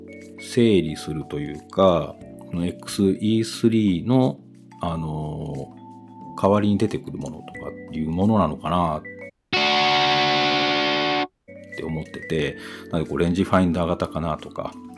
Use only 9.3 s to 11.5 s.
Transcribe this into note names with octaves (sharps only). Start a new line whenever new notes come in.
D4 F#4